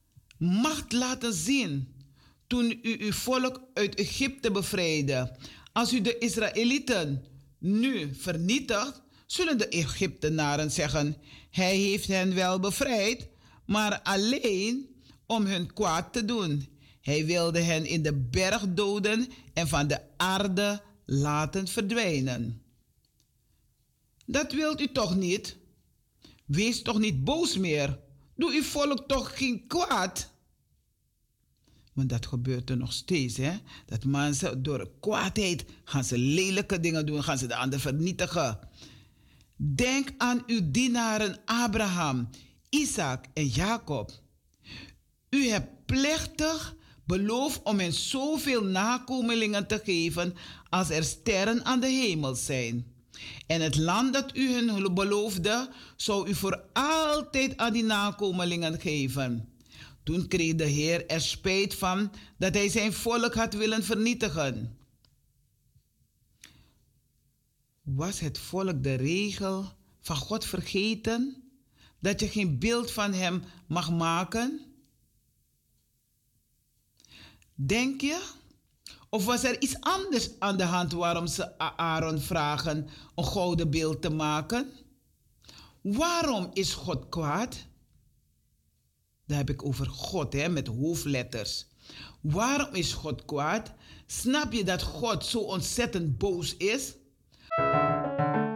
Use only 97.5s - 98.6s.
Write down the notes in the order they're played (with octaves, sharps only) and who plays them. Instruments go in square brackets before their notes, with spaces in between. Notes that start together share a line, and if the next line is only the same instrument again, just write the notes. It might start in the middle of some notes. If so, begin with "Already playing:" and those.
Already playing: [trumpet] E5
[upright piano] C#2
D3
D3
C#4
D3
A3